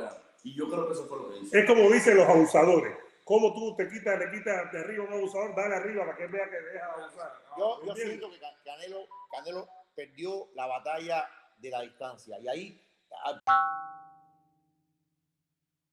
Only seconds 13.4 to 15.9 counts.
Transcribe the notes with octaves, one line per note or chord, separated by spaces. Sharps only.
G5 C#6 E6 F#6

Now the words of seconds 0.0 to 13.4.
le ganas. Y yo creo que eso fue lo que hizo. Es como dicen los abusadores. ¿Cómo tú te quitas, le quitas de arriba a un abusador? Dale arriba para que él vea que deja de abusar. Yo, yo siento que Ca- Canelo, Canelo perdió la batalla de la distancia. Y ahí, al